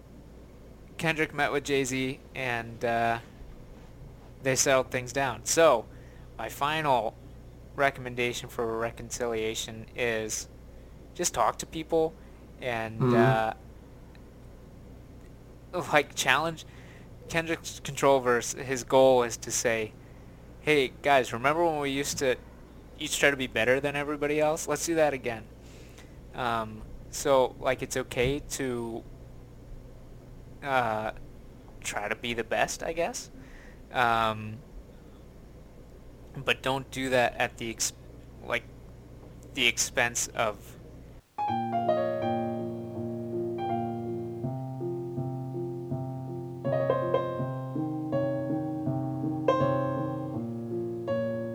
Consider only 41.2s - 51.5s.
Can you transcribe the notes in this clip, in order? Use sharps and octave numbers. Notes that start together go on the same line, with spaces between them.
G#5
A#2 G5
F5
F3 D#5
C#5
A#2 G5
F3
A#2
F3
G5
A#2 F5
F3
C3
F3
C3
F3
C3
F3
C3 C#5
D#5
C#5
C5
F3
C5
C3
D#3
C3 C#5
D#3
C3
D#3
C5
C3 C#5
D#3
A#2
F3
A#2 C#5